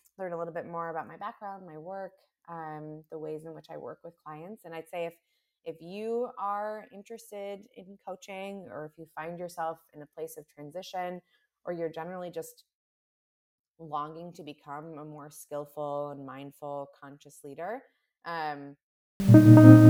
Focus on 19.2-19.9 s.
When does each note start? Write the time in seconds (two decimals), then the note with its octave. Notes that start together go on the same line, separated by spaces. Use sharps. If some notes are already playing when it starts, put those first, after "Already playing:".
Already playing: G3
19.28 A#2
19.34 D#4
19.46 A#2
19.57 D#4
19.63 C4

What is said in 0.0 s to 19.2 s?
learn a little bit more about my background, my work, um, the ways in which I work with clients. And I'd say if if you are interested in coaching or if you find yourself in a place of transition or you're generally just longing to become a more skillful and mindful conscious leader um,